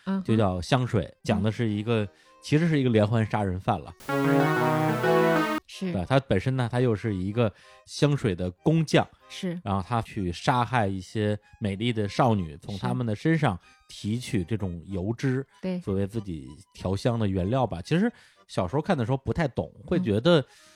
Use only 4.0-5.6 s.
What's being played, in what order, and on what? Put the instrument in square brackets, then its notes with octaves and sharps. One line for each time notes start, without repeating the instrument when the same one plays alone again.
[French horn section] C#3 [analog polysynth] C#4
[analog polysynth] D#3
F#4
[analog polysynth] B2 [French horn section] D#3
[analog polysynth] B2
A3
[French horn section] E3 [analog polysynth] F#4
[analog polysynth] A3
D#4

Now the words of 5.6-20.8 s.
是，对，他本身呢，他又是一个香水的工匠，是，然后他去杀害一些美丽的少女，从她们的身上提取这种油脂，对，作为自己调香的原料吧。其实小时候看的时候不太懂，会觉得